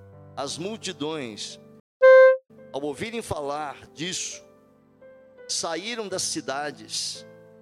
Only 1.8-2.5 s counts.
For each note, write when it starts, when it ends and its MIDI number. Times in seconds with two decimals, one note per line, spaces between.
2.03 2.30 72